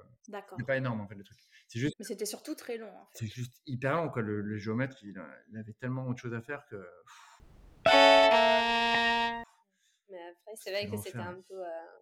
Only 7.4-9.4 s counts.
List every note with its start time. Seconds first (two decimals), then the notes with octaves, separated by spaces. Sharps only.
7.86 C#4 A4 E5 F#5
8.31 A#3
8.95 A#5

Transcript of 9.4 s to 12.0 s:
Mais après, c'est vrai que c'était un peu,